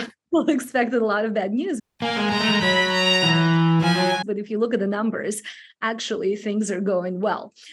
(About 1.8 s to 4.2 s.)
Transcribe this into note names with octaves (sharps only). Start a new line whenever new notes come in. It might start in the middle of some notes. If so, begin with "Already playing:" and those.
A#3 G#5
G#3
G#3 A#5
A3
G#3
F#3 B5
A#5
E3
F3 G#5
F#3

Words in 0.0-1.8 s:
of people expected a lot of bad news.